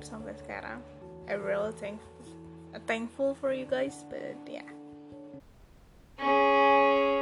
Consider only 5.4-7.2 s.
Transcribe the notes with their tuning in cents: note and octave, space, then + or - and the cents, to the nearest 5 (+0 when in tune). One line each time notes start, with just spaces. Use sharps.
C#4 +0 G#4 +0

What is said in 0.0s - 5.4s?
sampai sekarang. I really thankful thankful for you guys but yeah.